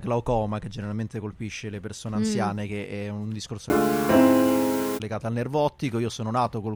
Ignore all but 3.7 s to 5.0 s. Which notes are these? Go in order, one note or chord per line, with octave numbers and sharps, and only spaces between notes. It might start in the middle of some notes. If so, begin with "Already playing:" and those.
Already playing: D2 D3 G#3 D4 F4
G#2 G#3 C4 E4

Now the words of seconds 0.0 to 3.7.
glaucoma che generalmente colpisce le persone Mm. anziane, che è un discorso